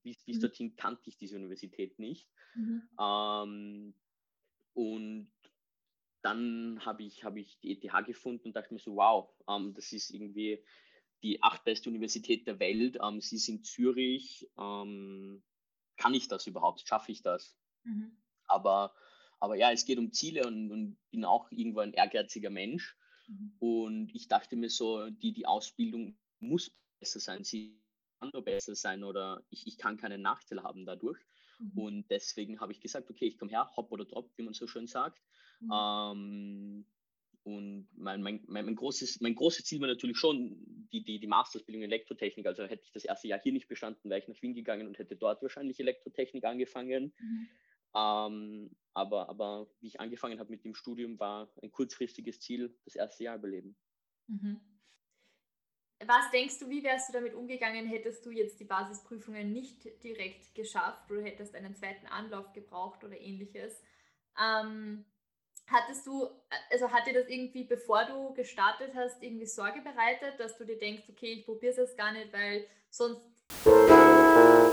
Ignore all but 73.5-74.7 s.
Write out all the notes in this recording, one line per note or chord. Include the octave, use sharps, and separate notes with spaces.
A2 A4 A#4 C5
D2 E4 G#4 F#5
A#2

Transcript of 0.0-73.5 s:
Bis, bis mhm. dorthin kannte ich diese Universität nicht. Mhm. Ähm, und dann habe ich, hab ich die ETH gefunden und dachte mir so, wow, ähm, das ist irgendwie die achtbeste Universität der Welt. Ähm, sie ist in Zürich. Ähm, kann ich das überhaupt? Schaffe ich das? Mhm. Aber aber ja, es geht um Ziele und, und bin auch irgendwo ein ehrgeiziger Mensch. Mhm. Und ich dachte mir so, die, die Ausbildung muss besser sein, sie kann nur besser sein oder ich, ich kann keinen Nachteil haben dadurch. Mhm. Und deswegen habe ich gesagt, okay, ich komme her, hopp oder drop, wie man so schön sagt. Mhm. Ähm, und mein, mein, mein, mein, großes, mein großes Ziel war natürlich schon die, die, die Mastersbildung in Elektrotechnik. Also hätte ich das erste Jahr hier nicht bestanden, wäre ich nach Wien gegangen und hätte dort wahrscheinlich Elektrotechnik angefangen. Mhm. Ähm, aber, aber wie ich angefangen habe mit dem Studium, war ein kurzfristiges Ziel, das erste Jahr überleben. Mhm. Was denkst du, wie wärst du damit umgegangen, hättest du jetzt die Basisprüfungen nicht direkt geschafft oder hättest einen zweiten Anlauf gebraucht oder ähnliches? Ähm, Hattest du, also hat dir das irgendwie, bevor du gestartet hast, irgendwie Sorge bereitet, dass du dir denkst, okay, ich probiere es jetzt gar nicht, weil sonst